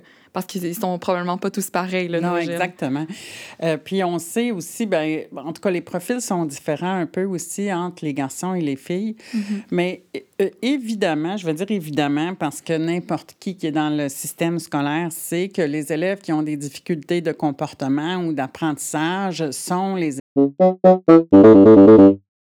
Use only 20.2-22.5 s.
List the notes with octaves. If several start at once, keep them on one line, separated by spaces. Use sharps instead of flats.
C#3
F#3
F#3
E3
G2
A2
G2
A2
G2
A2
G2